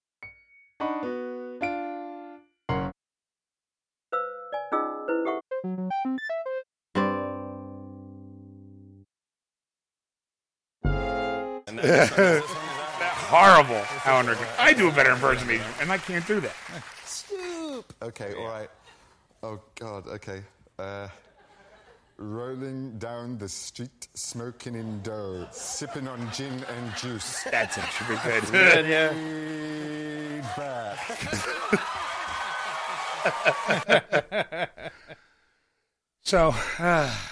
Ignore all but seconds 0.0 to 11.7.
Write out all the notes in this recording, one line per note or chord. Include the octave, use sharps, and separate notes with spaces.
C#7
D4 D#4 D#5 F#5 B5 C#6
B3 F#4
D4 F4 D7
F#1 C#4 A#4 F#5 C6 C7
B4 C5 F5 E6
D5 G#5
C#4 D#4 F4 G#4 D#5 E6
E4 B4 C5
G4 A4 E5 F#5 C#6
C5
F#3
F#3
G5
C4
A6
E5
C5
G2 C4 D5
G1 A2 C4 G#4 F5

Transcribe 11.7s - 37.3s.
And this one- this one is out. Horrible Alan Rickman. I do a better impersonation, and I can't do that. Stoop. Okay, all right. Oh, God, okay. Uh, rolling down the street, smoking in dough, sipping on gin and juice. That's it. Should be good. Good, yeah. Back. So, uh,